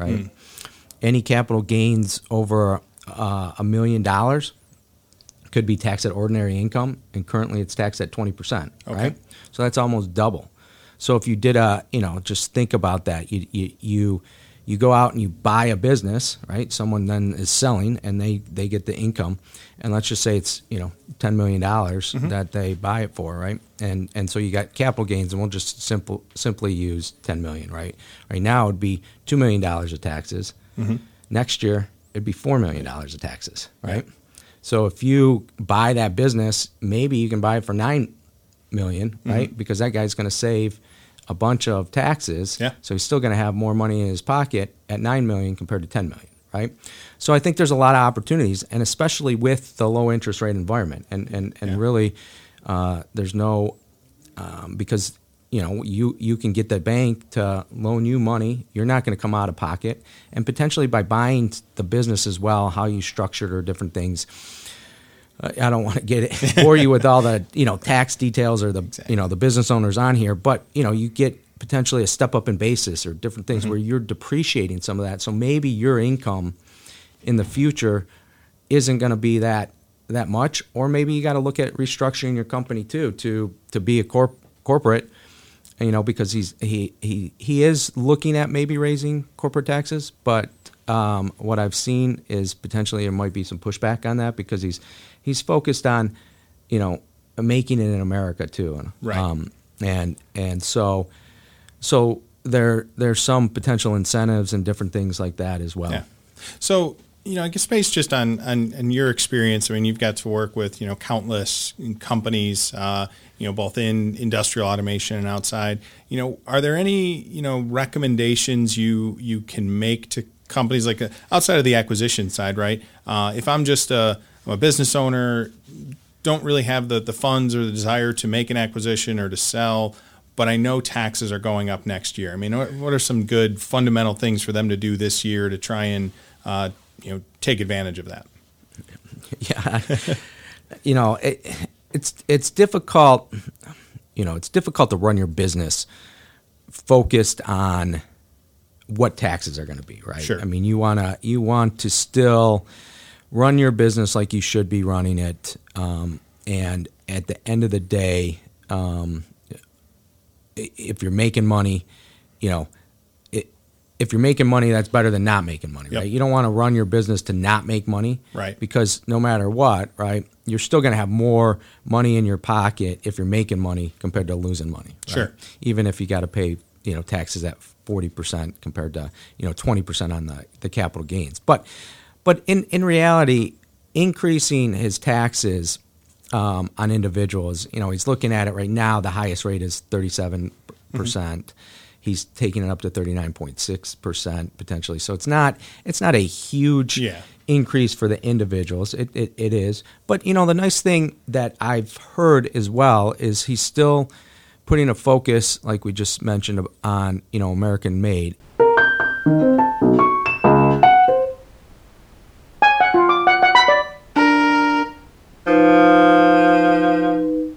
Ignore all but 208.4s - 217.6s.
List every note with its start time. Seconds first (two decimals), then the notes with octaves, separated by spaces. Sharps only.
208.60 A#4
208.77 G6
209.00 G6
209.26 D#3
209.41 C4
209.58 A5
209.81 B1
209.99 C#6
210.26 E7
210.44 C#2
210.83 F#5
211.08 C5
212.62 G#5
212.80 F#5
212.94 F4
213.09 D6
213.27 F#5
213.43 F#5
213.55 B5
213.68 D5
214.16 D4 A#4
215.47 F3 D#4 B4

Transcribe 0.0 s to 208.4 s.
Right. Mm. Any capital gains over uh, a million dollars could be taxed at ordinary income, and currently it's taxed at twenty percent. Okay. Right. So that's almost double. So if you did a, you know, just think about that. You you you, you go out and you buy a business, right? Someone then is selling, and they they get the income, and let's just say it's you know ten million dollars mm-hmm. that they buy it for, right? And and so you got capital gains, and we'll just simple simply use ten million, right? Right now it would be two million dollars of taxes. Mm-hmm. Next year it'd be four million dollars of taxes, right? right? So if you buy that business, maybe you can buy it for nine million, mm-hmm. right? Because that guy's going to save a bunch of taxes. Yeah. So he's still going to have more money in his pocket at nine million compared to ten million, right? So I think there's a lot of opportunities, and especially with the low interest rate environment, and and and yeah. really, uh, there's no um, because you know you you can get the bank to loan you money. You're not going to come out of pocket, and potentially by buying the business as well, how you structured or different things I don't want to get it bore you with all the you know tax details or the exactly. you know the business owners on here, but you know you get potentially a step up in basis or different things mm-hmm. where you're depreciating some of that. So maybe your income in the future isn't going to be that that much, or maybe you got to look at restructuring your company too to to be a corp- corporate. You know, because he's he he he is looking at maybe raising corporate taxes, but um, what I've seen is potentially there might be some pushback on that because he's he's focused on, you know, making it in America too. Right. Um, and and so so there there's some potential incentives and different things like that as well. Yeah. So you know, I guess based just on, on, on your experience, I mean, you've got to work with you know countless companies, uh, you know, both in industrial automation and outside. You know, are there any you know recommendations you you can make to companies like uh, outside of the acquisition side, right? Uh, if I'm just a I'm a business owner, don't really have the, the funds or the desire to make an acquisition or to sell, but I know taxes are going up next year. I mean, what are some good fundamental things for them to do this year to try and uh, you know take advantage of that? Yeah, you know, it, it's it's difficult. You know, it's difficult to run your business focused on what taxes are going to be, right? Sure. I mean, you wanna you want to still run your business like you should be running it. Um, and at the end of the day, um, if you're making money, you know, it, if you're making money, that's better than not making money, yep. right? You don't want to run your business to not make money, right? Because no matter what, right, you're still going to have more money in your pocket if you're making money compared to losing money. Right? Sure. Even if you got to pay, you know, taxes at forty percent compared to you know twenty percent on the the capital gains, but but in, in reality, increasing his taxes um, on individuals, you know, he's looking at it right now. The highest rate is 37%. percent mm hmm he's taking it up to 39.6% potentially. So it's not it's not a huge Yeah. increase for the individuals. It, it, it is. But, you know, the nice thing that I've heard as well is he's still putting a focus, like we just mentioned, on, you know, American made.